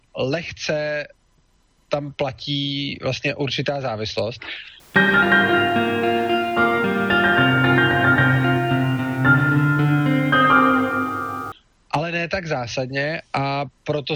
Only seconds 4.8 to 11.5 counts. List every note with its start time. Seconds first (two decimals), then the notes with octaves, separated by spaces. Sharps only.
4.96 G3 G6 A#6
5.14 F6 A6
5.22 F4
5.32 G6 A#6
5.49 F4
5.76 A#3
6.03 F4
6.29 F4
6.57 A#3 D6 F6
6.84 G3
7.10 F4 F6 A6
7.24 G6 A#6
7.37 C3 F6 A6
7.64 F4 F6 A6
7.78 G6 A#6
7.90 C3 G6 A#6
8.04 F6 A6
8.18 C3 G6 A#6
8.44 F4
8.71 C3
8.99 C3
9.25 D3 F6 A6
9.52 D3
9.79 D3
10.06 C4
10.32 C4 D#6 G6
10.50 D6 F6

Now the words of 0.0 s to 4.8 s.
lehce tam platí vlastně určitá závislost